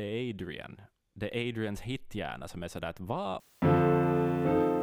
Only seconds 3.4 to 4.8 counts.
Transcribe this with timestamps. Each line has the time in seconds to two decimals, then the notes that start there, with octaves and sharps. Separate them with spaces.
3.62 F2 D3 F3
4.45 F3 C4 D#4 A4